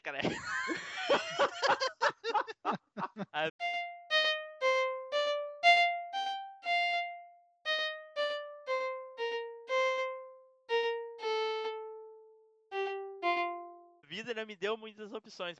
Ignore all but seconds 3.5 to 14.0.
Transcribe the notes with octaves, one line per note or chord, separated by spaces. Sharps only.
F5
D#5
C5
D5
F5
G5
F5
D#5
D5
C5
A#4
C5
A#4
A4
G4
F4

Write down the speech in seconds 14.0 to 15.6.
vida não me deu muitas opções,